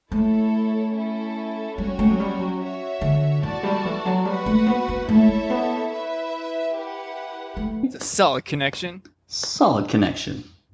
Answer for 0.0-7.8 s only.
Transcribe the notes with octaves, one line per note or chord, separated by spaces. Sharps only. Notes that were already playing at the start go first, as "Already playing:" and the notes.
A3 E4 A4 C#5
C#4 E4 A4
G3 C#4 F#4 C#5 G5
A3
F#3
G3
F#3
F#4 C#5 E5
D3
E3 F#4 A4 D5 A5
G3
E3
F#3
G3 F#4 B4 F#5
A3
B3
B3
A3 E4 A4 C#5 E5
A3
B3
E4 B4 E5
E4 G4 B4 F#5
A3